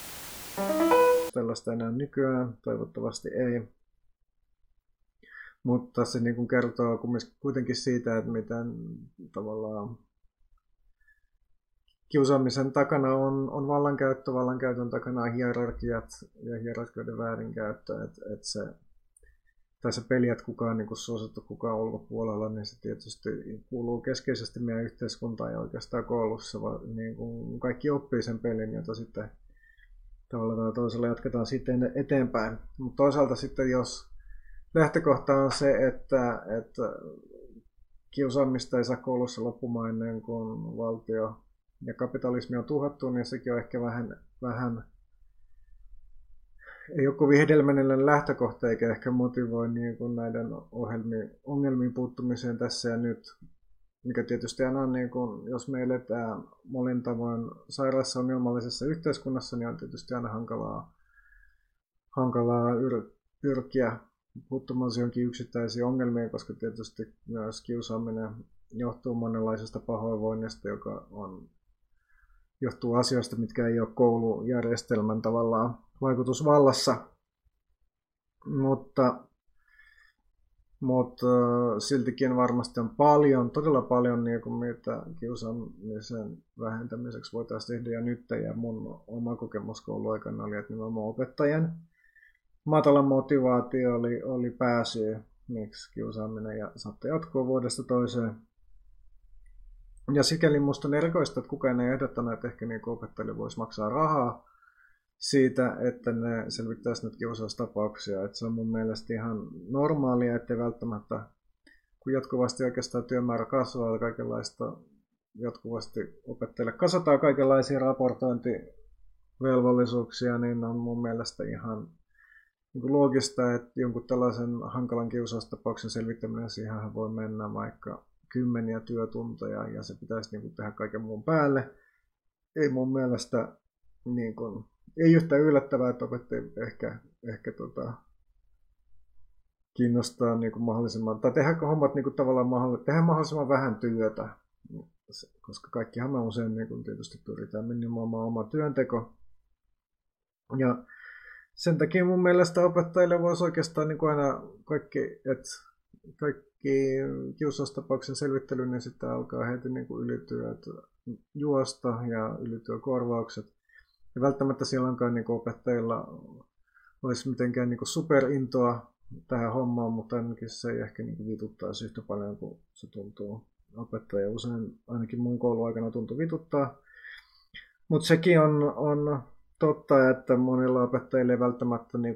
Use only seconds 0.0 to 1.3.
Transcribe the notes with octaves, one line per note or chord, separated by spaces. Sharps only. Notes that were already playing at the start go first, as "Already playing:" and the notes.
G3
D#4
E4
B4